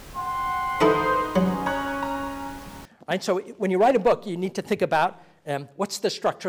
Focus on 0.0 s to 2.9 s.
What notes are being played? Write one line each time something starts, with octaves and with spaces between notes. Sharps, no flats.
F#5 G5 C6
D#4 E4 A4 B4 C5 E5 D#6
F#3 C#4
C#5 A#5 F#6
A#5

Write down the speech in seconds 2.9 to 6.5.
Right? So when you write a book, you need to think about um, what's the structure